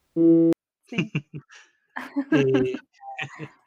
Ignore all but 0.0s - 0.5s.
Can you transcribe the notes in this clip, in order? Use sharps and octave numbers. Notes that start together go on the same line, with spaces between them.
E3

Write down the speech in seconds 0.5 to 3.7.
Sí. Eh,